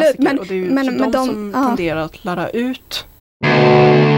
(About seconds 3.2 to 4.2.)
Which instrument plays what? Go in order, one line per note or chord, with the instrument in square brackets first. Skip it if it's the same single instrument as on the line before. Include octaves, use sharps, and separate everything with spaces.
[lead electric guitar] D2 [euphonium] B2